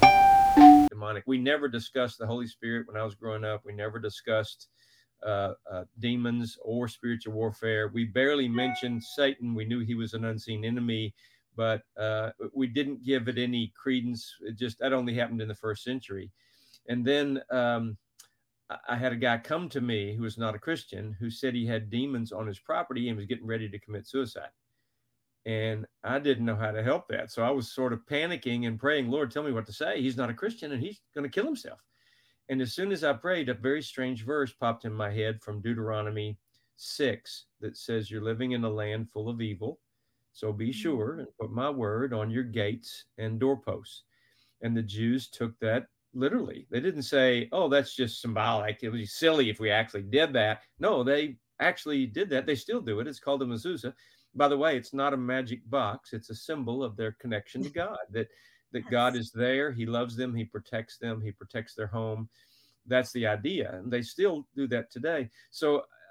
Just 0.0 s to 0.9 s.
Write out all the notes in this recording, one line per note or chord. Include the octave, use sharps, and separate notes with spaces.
G5
D4 F#5